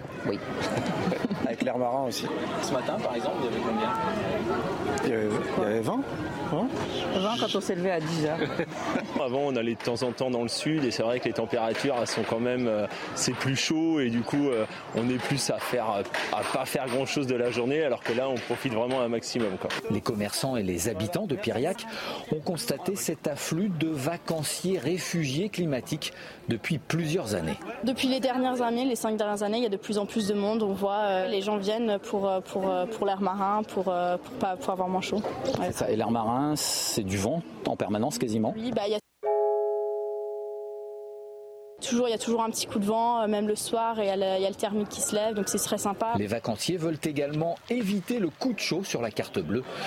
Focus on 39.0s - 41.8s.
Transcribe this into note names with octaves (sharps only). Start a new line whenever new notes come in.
G#4 C#5 E5 G#5